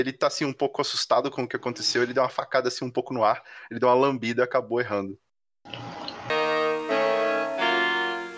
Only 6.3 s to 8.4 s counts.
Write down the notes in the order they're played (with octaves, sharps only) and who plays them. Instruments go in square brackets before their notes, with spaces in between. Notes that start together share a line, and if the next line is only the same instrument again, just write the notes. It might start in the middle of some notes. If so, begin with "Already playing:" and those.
Already playing: [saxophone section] D#3 A#3 D#4 A#4 D#5
D#3 A3 C#4
F#3 A#3 F4